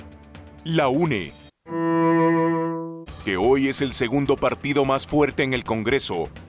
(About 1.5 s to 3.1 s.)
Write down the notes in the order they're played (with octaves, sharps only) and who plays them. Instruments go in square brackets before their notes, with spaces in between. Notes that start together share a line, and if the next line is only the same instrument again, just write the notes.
[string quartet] E3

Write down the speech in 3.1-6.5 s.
que hoy es el segundo partido más fuerte en el Congreso,